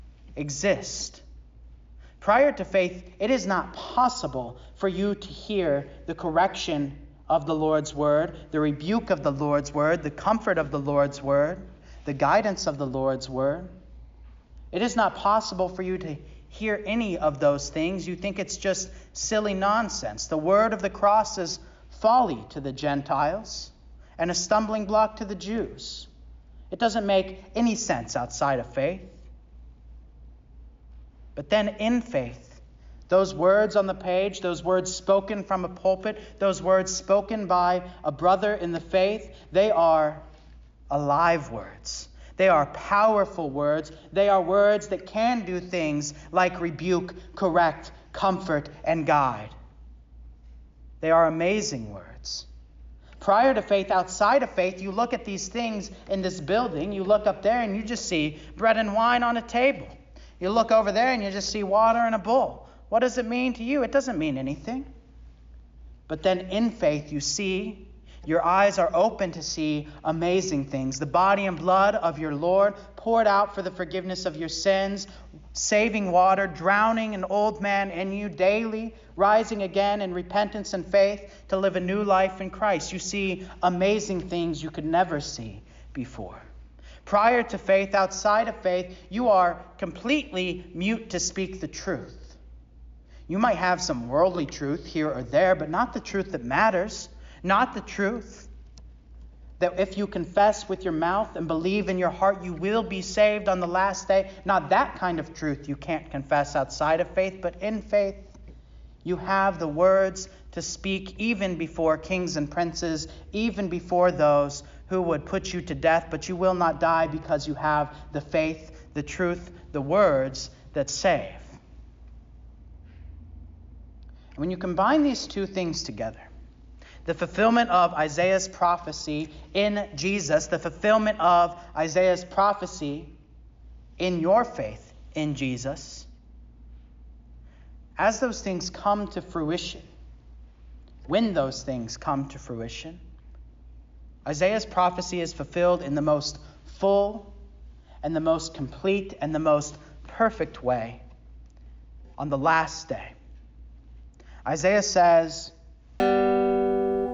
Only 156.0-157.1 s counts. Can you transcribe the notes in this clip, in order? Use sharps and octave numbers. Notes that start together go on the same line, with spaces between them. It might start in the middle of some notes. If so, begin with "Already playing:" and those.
Already playing: G3 B3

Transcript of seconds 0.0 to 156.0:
exist. Prior to faith, it is not possible for you to hear the correction of the Lord's word, the rebuke of the Lord's word, the comfort of the Lord's word, the guidance of the Lord's word. It is not possible for you to hear any of those things. You think it's just silly nonsense. The word of the cross is folly to the Gentiles and a stumbling block to the Jews. It doesn't make any sense outside of faith. But then in faith, those words on the page, those words spoken from a pulpit, those words spoken by a brother in the faith, they are alive words. They are powerful words. They are words that can do things like rebuke, correct, comfort, and guide. They are amazing words. Prior to faith, outside of faith, you look at these things in this building, you look up there and you just see bread and wine on a table. You look over there and you just see water in a bowl. What does it mean to you? It doesn't mean anything. But then in faith, you see your eyes are open to see amazing things. The body and blood of your Lord poured out for the forgiveness of your sins, saving water, drowning an old man in you daily, rising again in repentance and faith to live a new life in Christ. You see amazing things you could never see before. Prior to faith, outside of faith, you are completely mute to speak the truth. You might have some worldly truth here or there, but not the truth that matters not the truth. That if you confess with your mouth and believe in your heart, you will be saved on the last day. Not that kind of truth you can't confess outside of faith, but in faith, you have the words to speak even before kings and princes, even before those who would put you to death, but you will not die because you have the faith, the truth, the words that save. When you combine these two things together, the fulfillment of Isaiah's prophecy in Jesus, the fulfillment of Isaiah's prophecy in your faith in Jesus, as those things come to fruition, when those things come to fruition, Isaiah's prophecy is fulfilled in the most full and the most complete and the most perfect way on the last day. Isaiah says,